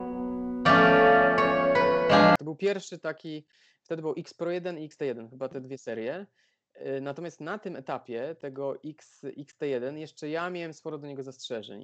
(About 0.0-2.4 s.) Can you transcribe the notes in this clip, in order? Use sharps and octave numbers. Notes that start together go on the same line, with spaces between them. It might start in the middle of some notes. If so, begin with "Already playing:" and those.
Already playing: F#3 B3
F3 A3 C#4 D5
C#5
B4
F3 G#3 D4 G#4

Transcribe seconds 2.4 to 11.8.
To był pierwszy taki, wtedy był X Pro 1 i XT1, chyba te dwie serie. E, natomiast na tym etapie tego X, XT1 jeszcze ja miałem sporo do niego zastrzeżeń